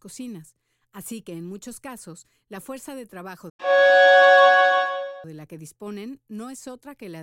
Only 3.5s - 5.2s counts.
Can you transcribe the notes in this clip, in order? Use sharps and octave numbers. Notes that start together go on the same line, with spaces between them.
C#5 F#5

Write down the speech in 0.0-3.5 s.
cocinas, así que en muchos casos la fuerza de trabajo